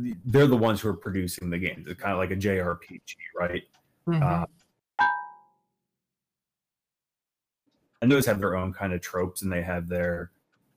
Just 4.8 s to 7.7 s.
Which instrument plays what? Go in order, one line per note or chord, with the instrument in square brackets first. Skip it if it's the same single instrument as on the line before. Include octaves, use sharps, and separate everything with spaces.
[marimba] G#5 A#5 B5 G6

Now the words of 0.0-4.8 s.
They're the ones who are producing the games. It's kind of like a JRPG, right? Mm-hmm. Uh,